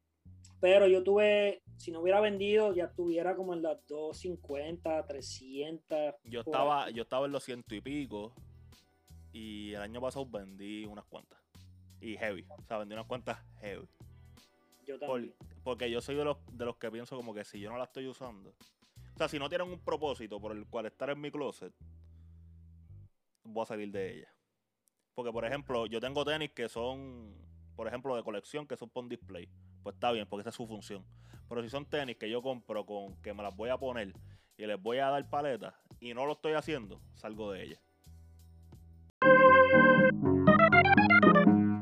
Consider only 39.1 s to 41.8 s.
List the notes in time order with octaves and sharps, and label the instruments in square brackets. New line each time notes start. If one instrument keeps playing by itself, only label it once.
[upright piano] D#3 G3 A#3 D4 [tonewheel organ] C5
[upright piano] F#2
D#3 G3 A#3 D4
G#1
F#2 C#3
[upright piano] G#1 [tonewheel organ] D#5
[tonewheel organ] E5
[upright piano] F#2 C#3 [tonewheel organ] F5
[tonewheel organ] G5
[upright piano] G#2 [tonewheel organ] G#5
[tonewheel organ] F5
[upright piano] F3 G#3 [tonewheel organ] D#5
[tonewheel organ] D5
[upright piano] G#2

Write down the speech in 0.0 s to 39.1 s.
Pero yo tuve, si no hubiera vendido, ya tuviera como en las 250, 300. Yo estaba, yo estaba en los ciento y pico. Y el año pasado vendí unas cuantas. Y heavy. O sea, vendí unas cuantas heavy. Yo también. porque yo soy de los, de los que pienso como que si yo no la estoy usando. O sea, si no tienen un propósito por el cual estar en mi closet, voy a salir de ella. Porque, por ejemplo, yo tengo tenis que son, por ejemplo, de colección, que son por display pues está bien, porque esa es su función. Pero si son tenis que yo compro con que me las voy a poner y les voy a dar paleta y no lo estoy haciendo, salgo de ella.